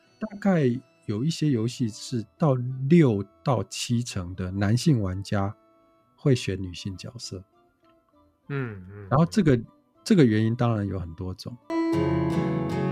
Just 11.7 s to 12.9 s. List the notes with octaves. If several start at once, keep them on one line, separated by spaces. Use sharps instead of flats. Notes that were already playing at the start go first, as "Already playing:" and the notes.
Already playing: E4
F2 C#3 F3
E2 C#3 F#3 A3
C#3 F#3 A3